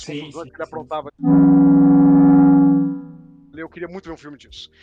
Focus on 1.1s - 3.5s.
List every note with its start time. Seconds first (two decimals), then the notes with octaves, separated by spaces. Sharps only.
1.21 E3 F#3 B3 C#4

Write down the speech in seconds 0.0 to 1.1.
sim, confusões sim, que ele aprontava